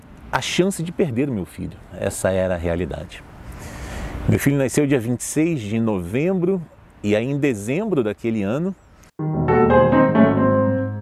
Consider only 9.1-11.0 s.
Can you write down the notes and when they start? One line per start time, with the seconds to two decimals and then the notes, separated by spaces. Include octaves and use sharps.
9.19 D#3
9.33 E1
9.47 D#2 F#4 A4
9.63 E1
9.70 G#4 C5
9.78 D#3
9.92 D#3 C4 D#4
10.08 G#2
10.15 A3 C#4
10.22 G#1
10.36 G#2 C4
10.52 G#2
10.66 G#2